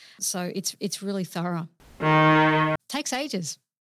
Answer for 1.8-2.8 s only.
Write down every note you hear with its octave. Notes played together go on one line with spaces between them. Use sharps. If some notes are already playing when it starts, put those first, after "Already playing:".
D#3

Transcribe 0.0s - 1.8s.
So it's it's really thorough.